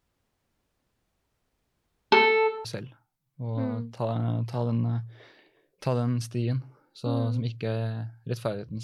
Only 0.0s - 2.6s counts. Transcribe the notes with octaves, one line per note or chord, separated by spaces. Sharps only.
A4